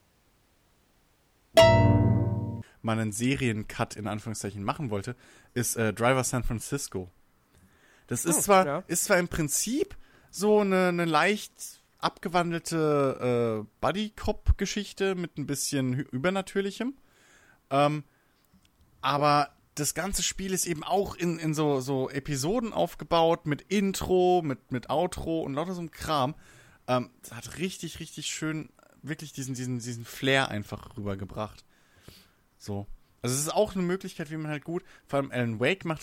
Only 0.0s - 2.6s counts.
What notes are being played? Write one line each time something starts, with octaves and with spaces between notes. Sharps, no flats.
A#1 G2 A#2 E5 A#5